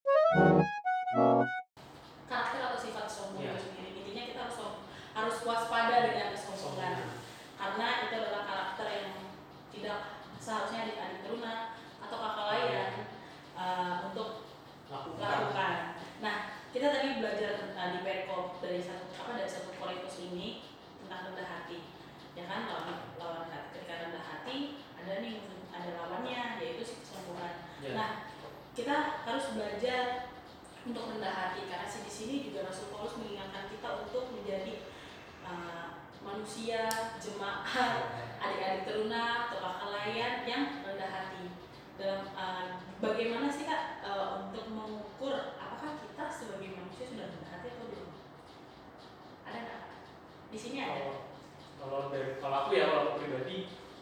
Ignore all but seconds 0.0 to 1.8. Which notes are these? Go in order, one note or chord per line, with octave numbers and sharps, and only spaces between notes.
C#5
D#5
E5
E2 D#3 F#3 F#5
G#5
F#5
F#5
B2 A#3 C#4 E5
F#5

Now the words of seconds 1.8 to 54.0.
karakter atau sifat sombong Iya. itu sendiri intinya kita harus harus waspada dengan kesombongan Sombong. Karena itu adalah karakter yang tidak seharusnya adik-adik teruna atau kakak lain uh, untuk lakukan lakukan. Nah, kita tadi belajar uh, di perkop dari satu apa dari satu Korintus ini tentang rendah hati. Ya kan lawan lawan hati. Ketika rendah hati ada nih ada lawannya yaitu si kesombongan. Ya. Nah, kita harus belajar untuk rendah hati karena sih di sini juga Rasul Paulus mengingatkan kita untuk menjadi uh, manusia jemaat adik-adik teruna atau kakak layan yang rendah hati. Dalam uh, bagaimana sih kak uh, untuk mengukur apakah kita sebagai manusia sudah rendah hati atau belum? Ada nggak di sini ada. Kalau kalau dari kalau aku ya kalau pribadi